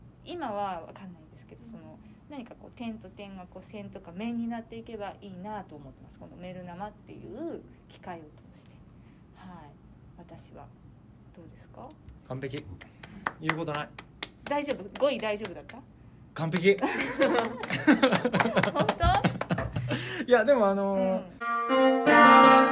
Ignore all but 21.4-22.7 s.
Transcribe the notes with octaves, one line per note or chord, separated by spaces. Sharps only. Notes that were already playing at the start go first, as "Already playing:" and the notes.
Already playing: A#3
C4
A#3 D4
C4
C4